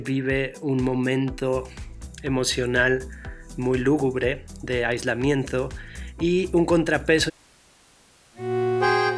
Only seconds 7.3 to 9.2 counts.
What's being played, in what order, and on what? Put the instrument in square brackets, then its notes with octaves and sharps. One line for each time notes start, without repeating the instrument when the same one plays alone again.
[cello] A#2 F#4
[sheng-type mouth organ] G#4 C5 G5